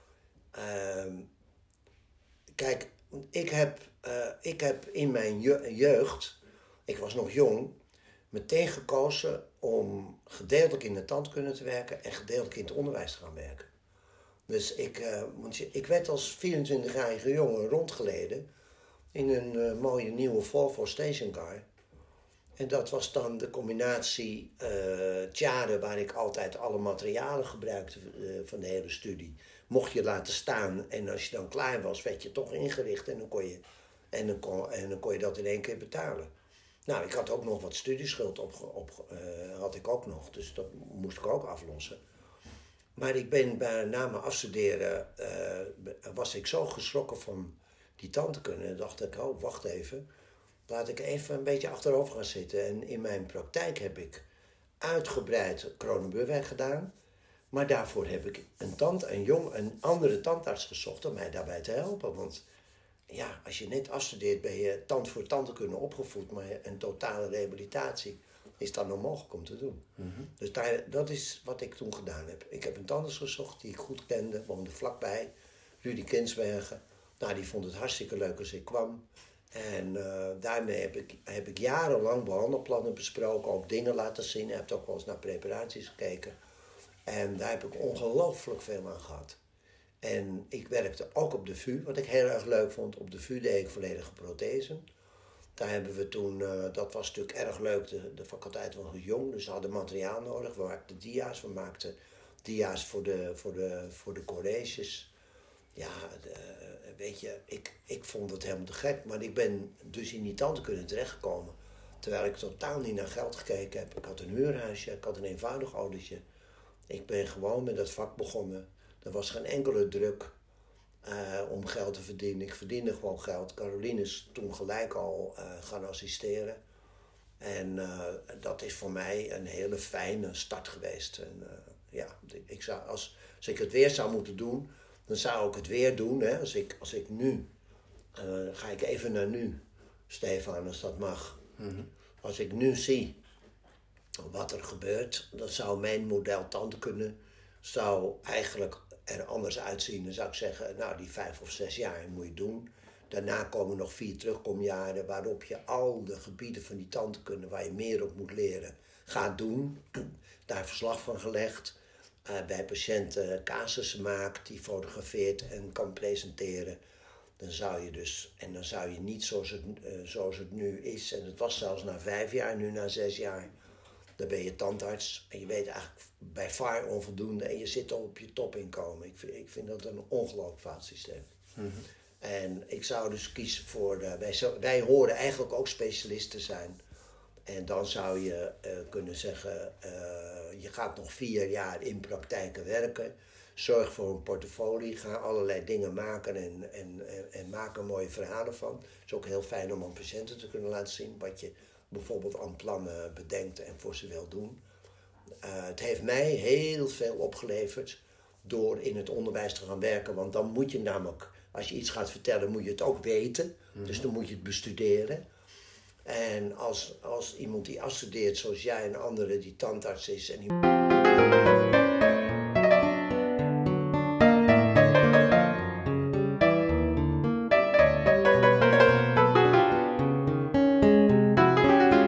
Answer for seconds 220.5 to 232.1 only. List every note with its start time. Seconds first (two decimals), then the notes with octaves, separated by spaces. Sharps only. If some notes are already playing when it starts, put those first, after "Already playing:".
Already playing: F3
220.63 C4 F4 G4
220.90 G#3 F4 G4
221.04 F#4 G#4
221.18 A2 G#4 A#4
221.32 A#4 C5
221.46 F#3 B4 C#5
221.73 C#4 C5 D5
222.01 A3 C#5 D#5
222.29 A#2
222.55 F#3 E5
222.63 D#5
222.71 D5 E5
222.83 D4
223.11 B3
223.39 D3
223.66 F#3
223.94 D4
224.21 A#3 D#5 F5
224.48 A2 D5 E5
224.76 D3 C#5 D#5
224.94 C5 D5
225.03 A#3
225.13 C#5 D#5
225.32 F3 D#5 F5
225.58 F#2
225.86 C#3
226.13 G3
226.41 E3 D5 E5
226.69 D#2
226.97 D3
227.24 A#3
227.51 G3 D5 E5
227.74 D5
227.79 D2 C#5 D#5
228.06 G3 C#5 D#5
228.25 B4 C#5
228.35 B2
228.43 B4 C#5
228.61 A#3 A#4 C5
228.73 C#5
228.80 A#4 C5
228.89 B2
229.16 F#3 A4 B4
229.35 F#4 G#4
229.45 D4
229.53 F4 G4
229.72 B3
229.99 C#3
230.27 D#3
230.54 C#4
230.82 G#3
231.09 C3
231.37 F3 E4 F#4
231.57 G#4
231.64 C#4
231.69 G4
231.80 F#4
231.91 G#3 F4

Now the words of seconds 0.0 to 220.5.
Ehm, kijk, ik heb, uh, ik heb in mijn jeugd, ik was nog jong, meteen gekozen om gedeeltelijk in de tandkunde te werken en gedeeltelijk in het onderwijs te gaan werken. Dus ik, uh, want je, ik werd als 24-jarige jongen rondgeleden in een uh, mooie nieuwe Volvo stationcar. En dat was dan de combinatie uh, tjade waar ik altijd alle materialen gebruikte van de hele studie. Mocht je laten staan en als je dan klaar was, werd je toch ingericht en dan kon je, en dan kon, en dan kon je dat in één keer betalen. Nou, ik had ook nog wat studieschuld op, uh, had ik ook nog, dus dat moest ik ook aflossen. Maar ik ben bij, na mijn afstuderen, uh, was ik zo geschrokken van die tandkunde. En dacht ik, oh, wacht even, laat ik even een beetje achterover gaan zitten. En in mijn praktijk heb ik uitgebreid Kronenburgweg gedaan. Maar daarvoor heb ik een, tand, een, jong, een andere tandarts gezocht om mij daarbij te helpen. Want ja, als je net afstudeert ben je tand voor tandkunde opgevoed, maar een totale rehabilitatie is dan onmogelijk om te doen. Mm-hmm. Dus daar, dat is wat ik toen gedaan heb. Ik heb een tandarts gezocht die ik goed kende, woonde vlakbij, Rudy Kinsbergen. Nou, die vond het hartstikke leuk als ik kwam. En eh, daarmee heb ik, heb ik jarenlang behandelplannen besproken, ook dingen laten zien. Je hebt ook wel eens naar preparaties gekeken. En daar heb ik ongelooflijk veel aan gehad. En ik werkte ook op de VU, wat ik heel erg leuk vond. Op de VU deed ik volledige prothesen. Daar hebben we toen, eh, dat was natuurlijk erg leuk, de, de faculteit was jong, dus we hadden materiaal nodig. We maakten dia's, we maakten dia's voor de, voor de, voor de colleges. Ja, de, weet je, ik, ik vond het helemaal te gek, maar ik ben dus in die tante kunnen terechtgekomen. Terwijl ik totaal niet naar geld gekeken heb. Ik had een huurhuisje, ik had een eenvoudig autootje. Ik ben gewoon met dat vak begonnen. Er was geen enkele druk uh, om geld te verdienen. Ik verdiende gewoon geld. Caroline is toen gelijk al uh, gaan assisteren. En uh, dat is voor mij een hele fijne start geweest. En ja, ik zou, als, als ik het weer zou moeten doen, dan zou ik het weer doen. Hè? Als, ik, als ik nu, ga ik even naar nu, Stefan, als dat mag. Mm -hmm. Als ik nu zie wat er gebeurt, dan zou mijn model tand kunnen, zou eigenlijk er anders uitzien. Dan zou ik zeggen, nou die vijf of zes jaar moet je doen. Daarna komen nog vier terugkomjaren waarop je al de gebieden van die tandkunde waar je meer op moet leren gaat doen. Daar verslag van gelegd. Uh, bij patiënten casussen maakt, die fotografeert en kan presenteren. Dan zou je dus, en dan zou je niet zoals het, uh, zoals het nu is, en het was zelfs na vijf jaar, nu na zes jaar, dan ben je tandarts en je weet eigenlijk bij VAR onvoldoende en je zit al op je topinkomen. Ik vind, ik vind dat een ongelooflijk fout systeem. Mm -hmm. En ik zou dus kiezen voor, de, wij, wij horen eigenlijk ook specialisten zijn. En dan zou je uh, kunnen zeggen, uh, je gaat nog vier jaar in praktijken werken. Zorg voor een portfolio, ga allerlei dingen maken en, en, en, en maak er mooie verhalen van. Het is ook heel fijn om aan patiënten te kunnen laten zien wat je bijvoorbeeld aan plannen bedenkt en voor ze wil doen. Uh, het heeft mij heel veel opgeleverd door in het onderwijs te gaan werken. Want dan moet je namelijk, als je iets gaat vertellen, moet je het ook weten. Mm. Dus dan moet je het bestuderen. En als, als iemand die afstudeert, zoals jij en anderen, die tandarts is en die